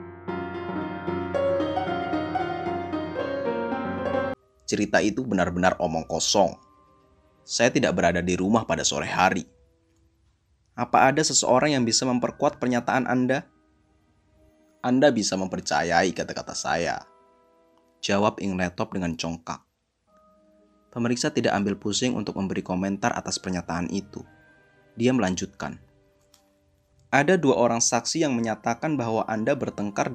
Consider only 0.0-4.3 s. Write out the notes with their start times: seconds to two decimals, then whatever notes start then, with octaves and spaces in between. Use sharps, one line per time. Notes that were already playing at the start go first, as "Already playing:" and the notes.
Already playing: F#2 F3
0.28 F#2 F4
0.54 F4
0.69 F#2
0.76 D#4
0.81 F4
1.07 F#2 F4
1.34 C#4 C#5
1.48 F3
1.60 D#4 D#5
1.76 F#5
1.87 F#2 F4 F5
2.02 F5
2.13 D#4 D#5
2.27 F3
2.35 F#5
2.40 F4 F5
2.66 F#2 F4 F5
2.93 D#4 D#5
3.06 F3
3.15 C5
3.19 C#4 C#5
3.45 F3 A#3 A#4
3.72 C4 C5
3.85 F#2
3.98 C5
4.05 C#5
4.13 C4 C5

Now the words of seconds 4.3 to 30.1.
Cerita itu benar-benar omong kosong. Saya tidak berada di rumah pada sore hari. Apa ada seseorang yang bisa memperkuat pernyataan Anda? Anda bisa mempercayai kata-kata saya. Jawab Ingletop dengan congkak. Pemeriksa tidak ambil pusing untuk memberi komentar atas pernyataan itu. Dia melanjutkan. Ada dua orang saksi yang menyatakan bahwa Anda bertengkar